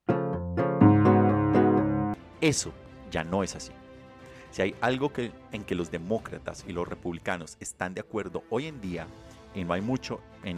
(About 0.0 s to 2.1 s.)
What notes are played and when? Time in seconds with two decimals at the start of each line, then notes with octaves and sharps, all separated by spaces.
0.09 C#3 F3 A3 F4
0.33 F2
0.57 C#3 F3 A3 F4
0.80 C#2 G#2
1.05 C#3 G#3 B3 F#4
1.29 C#2
1.53 C#3 G#3 B3 F#4
1.77 C#2